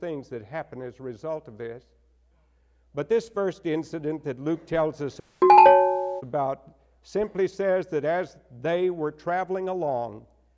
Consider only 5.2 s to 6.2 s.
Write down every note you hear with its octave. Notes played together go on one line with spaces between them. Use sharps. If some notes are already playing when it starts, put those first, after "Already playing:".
F#4
G#5
A5
C#5